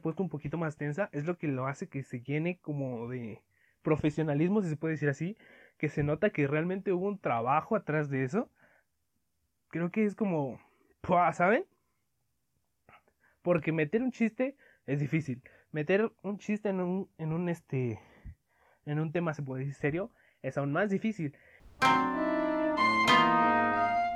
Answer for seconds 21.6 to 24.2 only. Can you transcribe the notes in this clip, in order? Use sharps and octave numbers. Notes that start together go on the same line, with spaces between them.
F1 F#3 C4 D4
D#4 E4
A2 C6
E3 A#3 B3 D#4 F4
G#2
F5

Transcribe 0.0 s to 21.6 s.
puesto un poquito más tensa, es lo que lo hace que se llene como de profesionalismo, si se puede decir así, que se nota que realmente hubo un trabajo atrás de eso creo que es como, ¿saben? Porque meter un chiste es difícil. Meter un chiste en un, en un este, en un tema se puede decir serio, es aún más difícil.